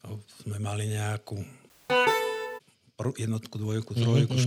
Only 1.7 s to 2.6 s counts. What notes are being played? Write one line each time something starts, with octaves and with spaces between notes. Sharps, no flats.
B3
A4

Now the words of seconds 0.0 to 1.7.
Sme mali nejakú